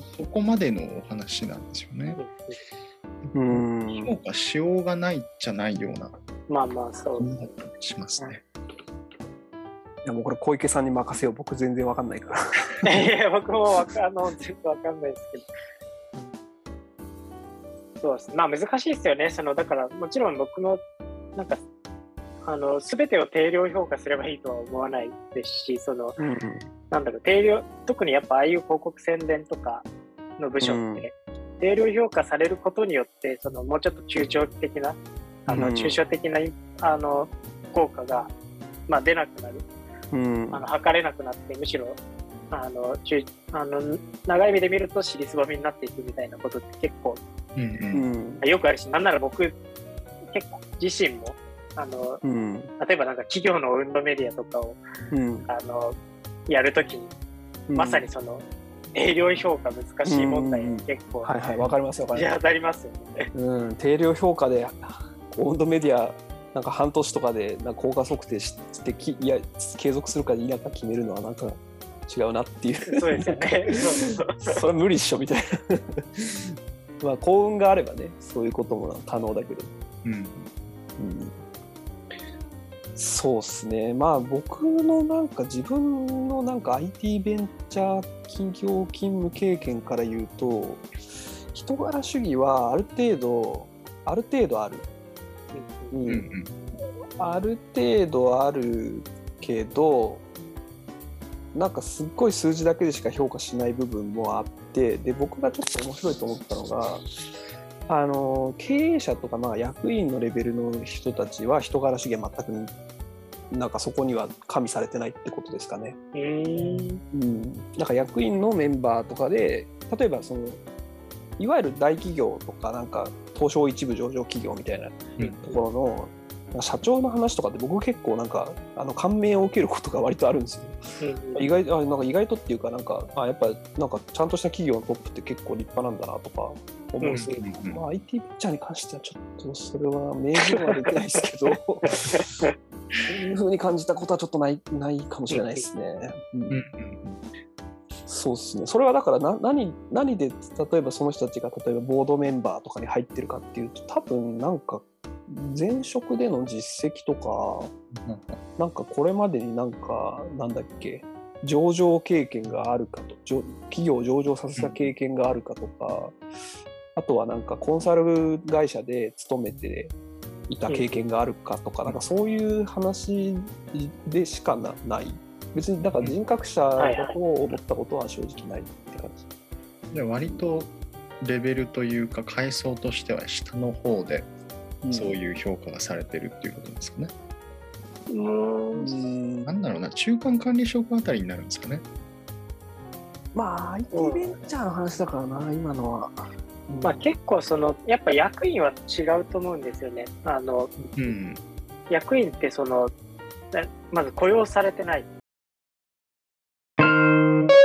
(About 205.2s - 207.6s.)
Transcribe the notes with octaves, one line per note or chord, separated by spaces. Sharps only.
D#3 C5 F6
C#5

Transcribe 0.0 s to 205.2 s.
そこまでのお話なんですよね。うん。評価しようがないじゃないような。まあまあそうしますね。いやもうこれ小池さんに任せよう。僕全然わかんないから。いや僕もわかあの全部わかんないですけど。そうです。まあ難しいですよね。そのだからもちろん僕もなんかあの全てを定量評価すればいいとは思わないですしその、うんうん、なんだろう定量特にやっぱああいう広告宣伝とかの部署って、うん、定量評価されることによってそのもうちょっと抽象的なあの、抽象的なあの効果が、まあ、出なくなる。うん、あの測れなくなってむしろあの中あの長い目で見ると尻すぼみになっていくみたいなことって結構、うん。うん、よくあるしなんなら僕結構自身もあの、うん、例えばなんか企業の運動メディアとかを、うん、あのやるときに、まさにその定量評価難しい問題結構、はいはいわかりますよ当たりますよね、うん、定量評価で温度メディアなんか半年とかでなんか効果測定してきいや継続するか否か決めるのはなんか違うなっていう。そうですよね。それは無理っしょみたいな。まあ幸運があればねそういうことも可能だけど。うん。うん、そうっすね。まあ僕のなんか自分のなんか IT ベンチャー企業勤務経験から言うと 人柄主義はある程度ある程度ある。うん、うん、ある程度あるけどなんかすっごい数字だけでしか評価しない部分もあってで僕がちょっと面白いと思ったのがあの経営者とかまあ役員のレベルの人たちは人柄主義は全くなんかそこには加味されてないってことですかね。うん、なんか役員のメンバーとかで例えばそのいわゆる大企業とかなんか東証一部上場企業みたいなところの社長の話とかって僕結構なんかあの感銘を受けることが割とあるんですよ。うん、意外あなんか意外とっていうかなんかあやっぱなんかちゃんとした企業のトップって結構立派なんだなとか思 うんですけど、うんうんまあ、IT ピッチャーに関してはちょっとそれは明言はできないですけど そ ういうふうに感じたことはちょっとないないかもしれないですね。うん、うんそうですね。それはだからな何何で例えばその人たちが例えばボードメンバーとかに入ってるかっていうと多分なんか前職での実績とか、なんかこれまでになんかなんだっけ上場経験があるかと企業を上場させた経験があるかとか、あとはなんかコンサル会社で勤めていた経験があるかとか、なんかそういう話でしかなない。別にだから人格者だと思ったことは正直ないって感じ。じゃ割とレベルというか階層としては下の方でそういう評価がされてるっていうことですかね。うん、なんだろうな中間管理職あたりになるんですかね。まあ IT ベンチャーの話だからな今のは。まあ、結構そのやっぱ役員は違うと思うんですよね。あの、うん、役員ってそのまず雇用されてない